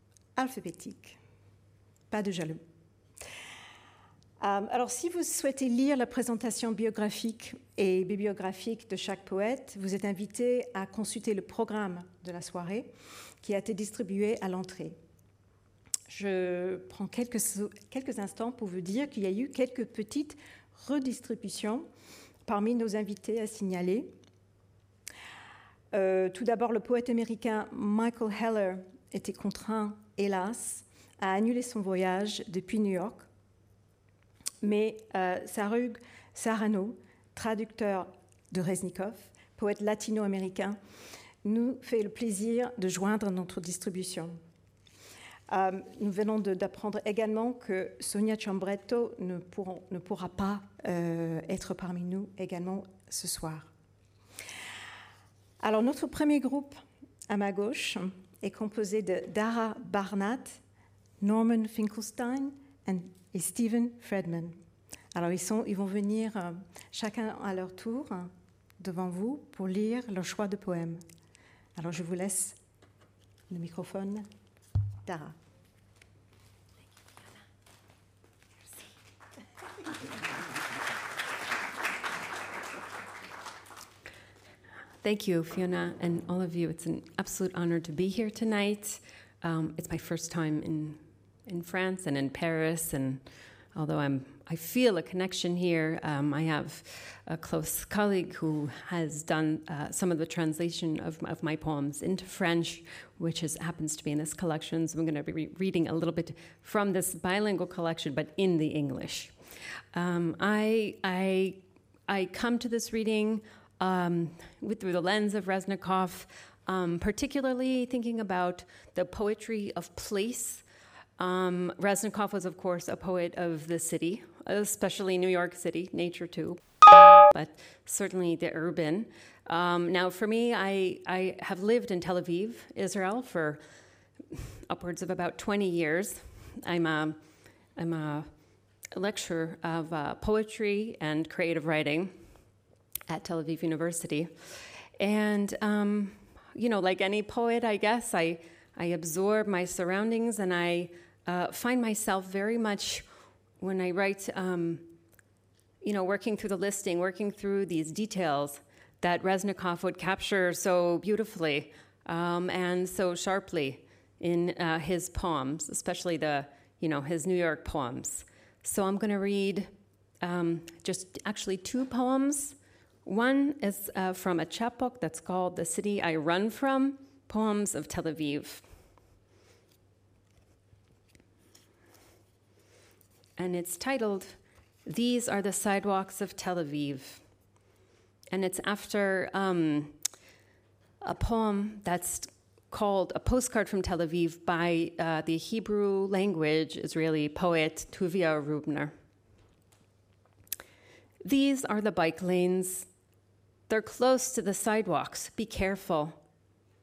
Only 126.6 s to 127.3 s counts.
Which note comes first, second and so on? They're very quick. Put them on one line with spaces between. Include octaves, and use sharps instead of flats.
D#6 G#5 D5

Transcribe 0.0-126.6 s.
alphabétique. Pas de jaloux. Euh, alors, si vous souhaitez lire la présentation biographique et bibliographique de chaque poète, vous êtes invité à consulter le programme de la soirée qui a été distribué à l'entrée. Je prends quelques, quelques instants pour vous dire qu'il y a eu quelques petites redistributions parmi nos invités à signaler. Euh, tout d'abord, le poète américain Michael Heller était contraint, hélas, à annuler son voyage depuis New York. Mais euh, Sarug Sarano, traducteur de Reznikov, poète latino-américain, nous fait le plaisir de joindre notre distribution. Euh, nous venons d'apprendre également que Sonia Ciambretto ne, pourra pas euh, être parmi nous également ce soir. Alors notre premier groupe à ma gauche est composé de Dara Barnat, Norman Finkelstein et Stephen Fredman. Alors ils, vont venir euh, chacun à leur tour devant vous pour lire leur choix de poèmes. Alors je vous laisse le microphone. Dara. Thank you, Fiona, and all of you. It's an absolute honor to be here tonight. Um, it's my first time in in France and in Paris, and although I'm I feel a connection here, um, I have a close colleague who has done uh, some of the translation of, of my poems into French, which is, happens to be in this collection. So I'm going to be re- reading a little bit from this bilingual collection, but in the English. Um, I I I come to this reading um, with, through the lens of Reznikoff, um, particularly thinking about the poetry of place. Um, was, of course, a poet of the city, especially New York City, nature too,